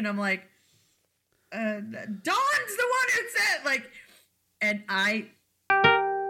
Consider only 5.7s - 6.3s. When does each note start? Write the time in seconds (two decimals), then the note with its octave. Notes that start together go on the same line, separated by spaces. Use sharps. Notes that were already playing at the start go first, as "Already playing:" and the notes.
Already playing: G4
5.84 A#4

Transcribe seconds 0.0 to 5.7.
And I'm like, uh, Don's the one who said, like, and I,